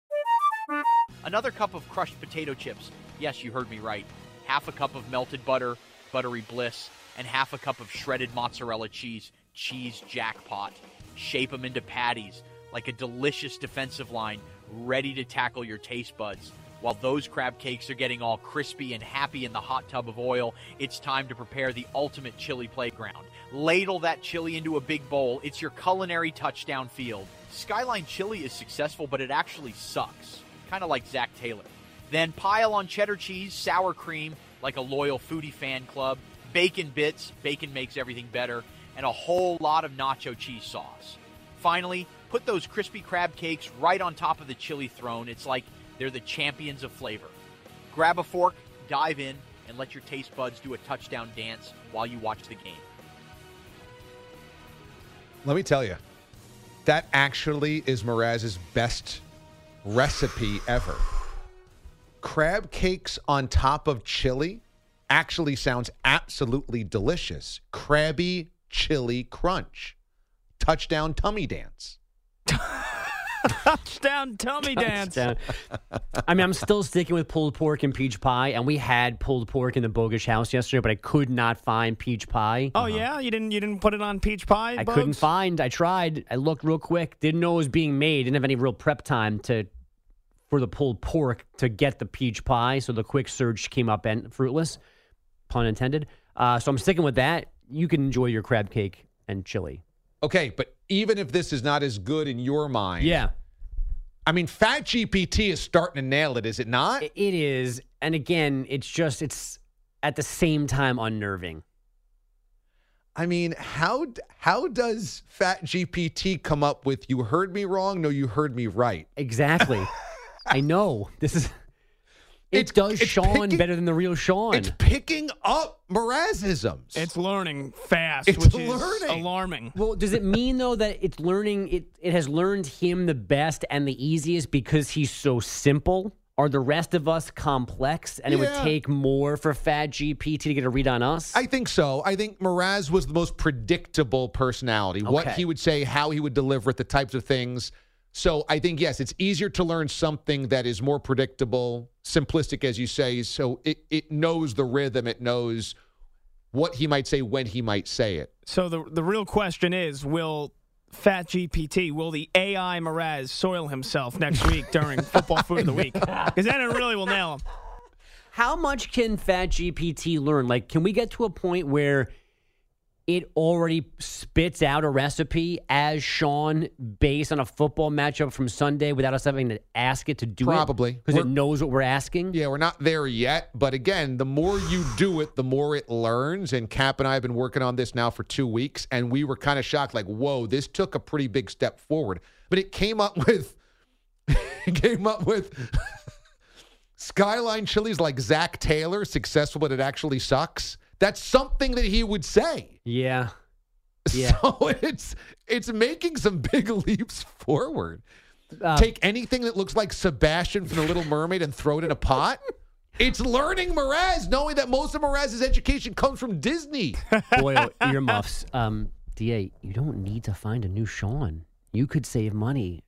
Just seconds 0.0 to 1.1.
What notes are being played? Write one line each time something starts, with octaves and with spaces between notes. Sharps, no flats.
D5
A#5
D6
A5
D4
A#5